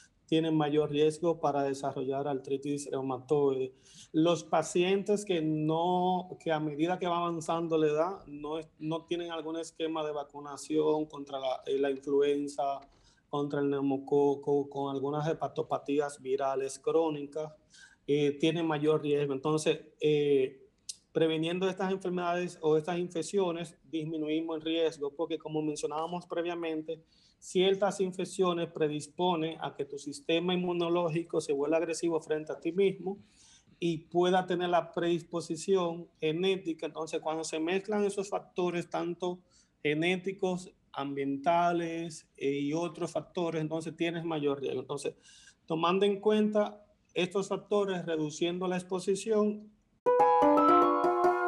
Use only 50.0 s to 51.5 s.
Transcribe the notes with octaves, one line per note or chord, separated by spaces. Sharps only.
B4
G#5
D4
E6
F4
C#6
F4
F4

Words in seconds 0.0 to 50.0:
tienen mayor riesgo para desarrollar artritis reumatoide. Los pacientes que no, que a medida que va avanzando la edad, no, no tienen algún esquema de vacunación contra la, eh, la influenza, contra el neumococo, con algunas hepatopatías virales crónicas, eh, tienen mayor riesgo. Entonces, eh, preveniendo estas enfermedades o estas infecciones, disminuimos el riesgo, porque como mencionábamos previamente, ciertas infecciones predisponen a que tu sistema inmunológico se vuelva agresivo frente a ti mismo y pueda tener la predisposición genética. Entonces, cuando se mezclan esos factores, tanto genéticos, ambientales eh, y otros factores, entonces tienes mayor riesgo. Entonces, tomando en cuenta estos factores, reduciendo la exposición,